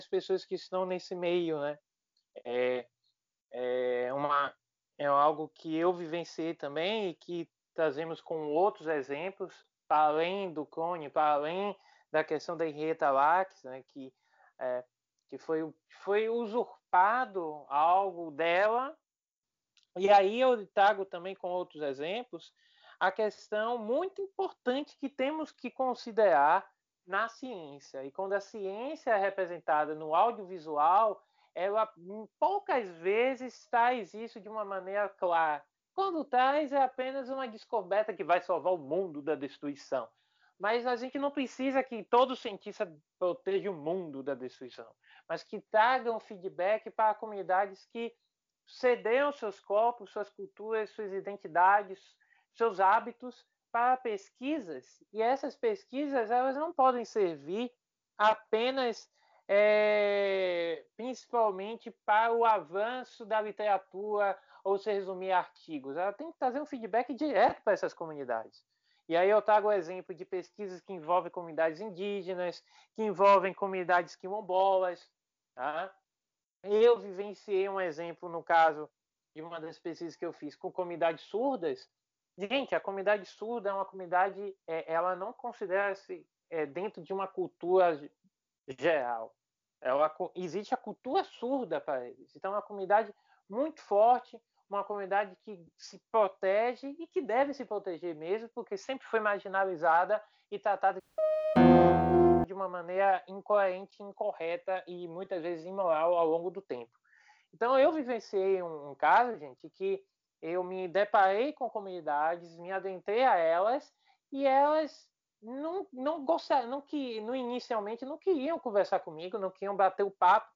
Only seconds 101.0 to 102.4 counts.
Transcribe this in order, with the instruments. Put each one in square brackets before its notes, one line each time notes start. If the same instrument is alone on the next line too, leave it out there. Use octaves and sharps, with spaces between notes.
[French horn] D#5
[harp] E2 [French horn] F3
[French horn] F4